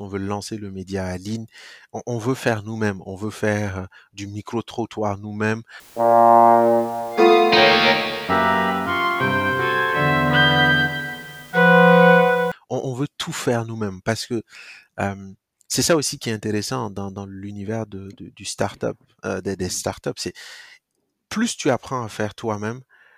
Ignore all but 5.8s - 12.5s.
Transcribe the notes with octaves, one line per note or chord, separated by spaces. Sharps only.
A#2
A3 B3 F4 F5 D#6
A#3 D#4 A#4 C#5 G5
F#2 A#3 G4 B4 E5 A#5
F4 F5 C6 C#6
G2 C3 C5 G5
F#4 A4 G#5
E2 D3 E5
B3 G6 B6
F3 B4 F#5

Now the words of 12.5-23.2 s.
On, veut tout faire nous-mêmes parce que c'est ça aussi qui est intéressant dans, dans l'univers de, du startup, des, des startups. C'est plus tu apprends à faire toi-même,